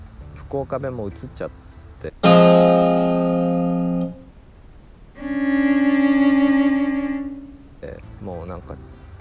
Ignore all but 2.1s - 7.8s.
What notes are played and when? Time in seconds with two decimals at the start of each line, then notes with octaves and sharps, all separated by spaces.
2.24 F3 G#3 C4
5.20 C#4 D4